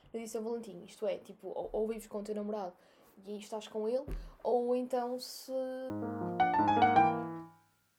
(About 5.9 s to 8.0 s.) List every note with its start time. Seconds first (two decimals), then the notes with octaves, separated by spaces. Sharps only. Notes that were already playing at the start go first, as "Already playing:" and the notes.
Already playing: G#2
6.02 A#3
6.21 F3
6.40 D4 F#5
6.54 A5
6.58 G#2
6.68 G#5
6.77 A#3
6.82 F#5
6.96 E3 G5